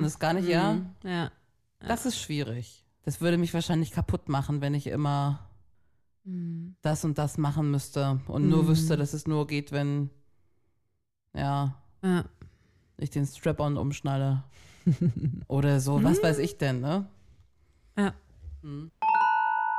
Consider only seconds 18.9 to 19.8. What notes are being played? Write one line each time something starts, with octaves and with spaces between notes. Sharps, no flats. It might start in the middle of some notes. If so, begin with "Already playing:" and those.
A5
A#5
F#6
B5